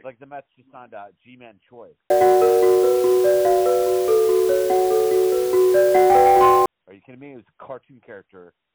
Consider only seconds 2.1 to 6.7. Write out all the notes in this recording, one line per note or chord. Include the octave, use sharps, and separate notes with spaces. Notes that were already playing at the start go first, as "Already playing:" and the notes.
Already playing: F#4 A#4 D5 F#5
F#4 F#5
A#4
F#4
B4
F#4
D5
F#4 F5
B4
F#4
A4
F#4
C#5
F#4 F#5
A4
F#4
B4
F#4
D5
F#4 F#5
B4 G5
G5
F#4 C6